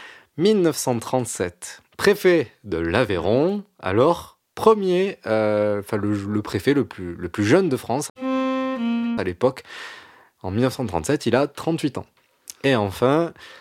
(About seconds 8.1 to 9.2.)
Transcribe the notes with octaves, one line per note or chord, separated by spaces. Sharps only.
C4
A#3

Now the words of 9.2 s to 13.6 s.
à l'époque. En 1937, il a 38 ans. Et enfin,